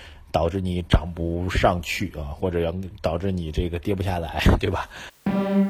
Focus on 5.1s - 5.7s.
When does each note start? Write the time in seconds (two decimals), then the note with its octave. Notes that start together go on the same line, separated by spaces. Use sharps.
5.26 G3